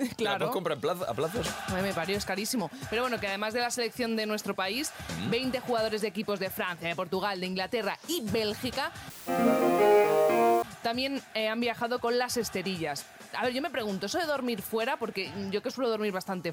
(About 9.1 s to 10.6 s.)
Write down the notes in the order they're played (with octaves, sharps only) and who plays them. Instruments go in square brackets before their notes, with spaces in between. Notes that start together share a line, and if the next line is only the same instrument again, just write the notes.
[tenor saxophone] F3 [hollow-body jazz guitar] C4
[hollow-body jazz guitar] A#3
[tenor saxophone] D#3 [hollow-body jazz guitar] C4
[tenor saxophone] F3 [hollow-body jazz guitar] F4
[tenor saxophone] G#3 [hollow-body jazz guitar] G#4
[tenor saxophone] D#3
[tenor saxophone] A#3 [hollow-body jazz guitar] F4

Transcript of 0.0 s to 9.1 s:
¿La claro. plazo- a plazos? Ay, me parió, es carísimo. Pero bueno, que además de la selección de nuestro país, 20 jugadores de equipos de Francia, de Portugal, de Inglaterra y Bélgica